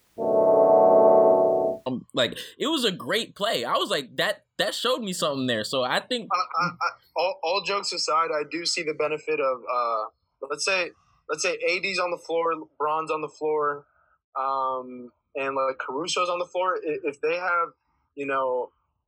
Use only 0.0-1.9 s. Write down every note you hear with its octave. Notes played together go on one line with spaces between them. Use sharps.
A1 F#2 B2 D3 A3